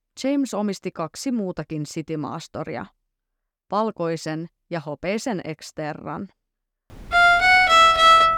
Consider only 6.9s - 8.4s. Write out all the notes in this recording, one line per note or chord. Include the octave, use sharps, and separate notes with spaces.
F5
F#5
E5
E5